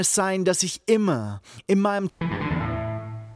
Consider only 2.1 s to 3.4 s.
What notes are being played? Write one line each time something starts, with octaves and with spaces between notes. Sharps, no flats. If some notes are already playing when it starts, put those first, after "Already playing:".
E3
G2
D3
E2
A2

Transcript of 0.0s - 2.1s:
es sein, dass ich immer in meinem